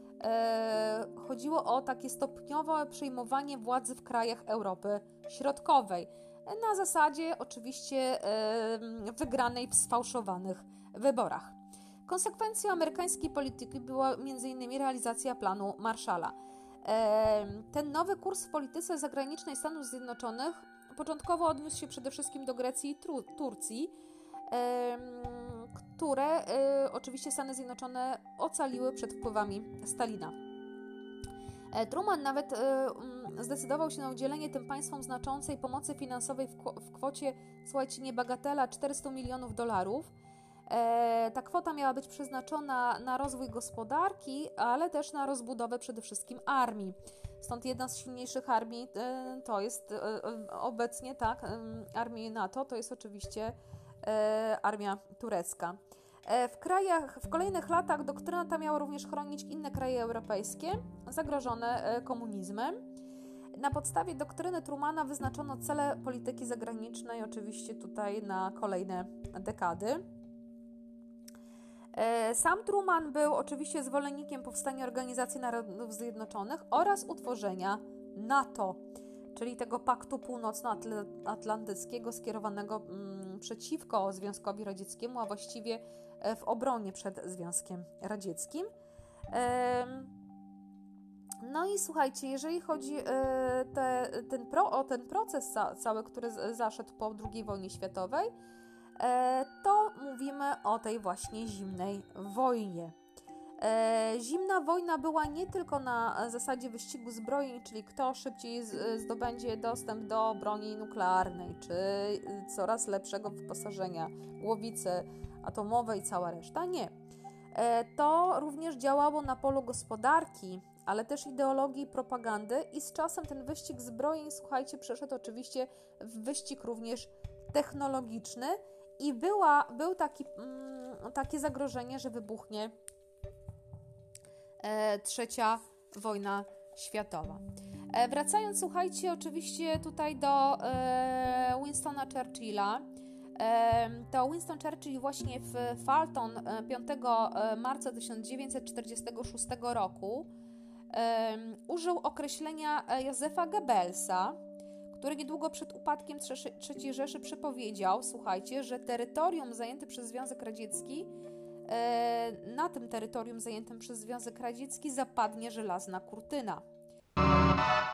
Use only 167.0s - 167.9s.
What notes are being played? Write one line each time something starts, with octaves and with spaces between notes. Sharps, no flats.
D#2 C#3 F#3 D5 C6 E6
D#5 F#5 A5 B5 C#6 E6